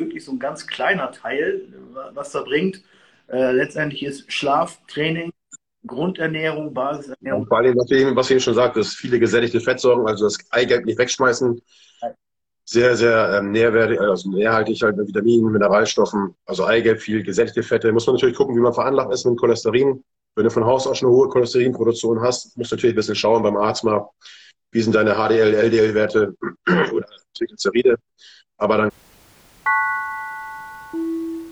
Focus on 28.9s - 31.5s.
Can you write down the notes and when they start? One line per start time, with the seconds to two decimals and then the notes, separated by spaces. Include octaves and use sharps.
29.66 A5 C#6 F#6 B6
30.93 E4